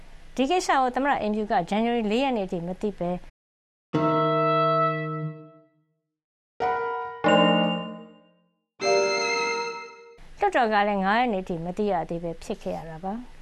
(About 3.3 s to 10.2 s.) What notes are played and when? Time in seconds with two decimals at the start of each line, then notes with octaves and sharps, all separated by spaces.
3.95 D#3 E5
6.60 A#4 F#5 B5
7.24 F3 A3 D4 D#4 C5 F7
8.81 G4 A#4 D5 F5 E6 C7